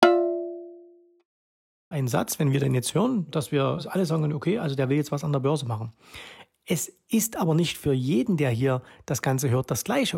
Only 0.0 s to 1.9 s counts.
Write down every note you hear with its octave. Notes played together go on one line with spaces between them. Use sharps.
F4 D5 E5